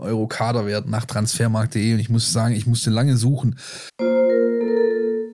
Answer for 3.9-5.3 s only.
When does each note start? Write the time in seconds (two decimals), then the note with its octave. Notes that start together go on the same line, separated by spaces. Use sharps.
3.99 A#3 F4 C5
4.30 A#4
4.61 A#3 F4 A4
4.68 A#4
4.77 A4
4.91 A4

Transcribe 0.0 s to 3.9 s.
Euro Kaderwert nach transfermarkt.de und ich muss sagen, ich musste lange suchen,